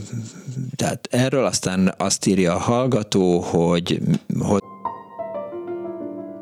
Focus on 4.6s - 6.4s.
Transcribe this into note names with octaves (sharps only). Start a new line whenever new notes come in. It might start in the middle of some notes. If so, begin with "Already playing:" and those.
Already playing: C6
A#5
E5
D5
F4
F4
E4
D4
E4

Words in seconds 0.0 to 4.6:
tehát erről aztán azt írja a hallgató, hogy hol